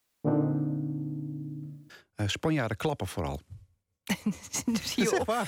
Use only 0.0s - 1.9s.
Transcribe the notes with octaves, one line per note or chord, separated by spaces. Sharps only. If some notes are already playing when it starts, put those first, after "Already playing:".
A#2 D3 A#3 C4 D4 D#4